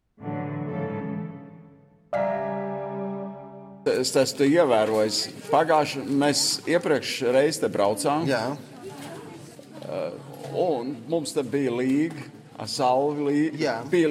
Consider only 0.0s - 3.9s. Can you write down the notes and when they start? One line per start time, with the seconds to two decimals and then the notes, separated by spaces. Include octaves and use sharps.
0.19 A2 D3 E3 F#3
0.67 G#2 C#3 E3 A4
2.13 C#3 G3 D5 E5 F5 G#5 A#5 B6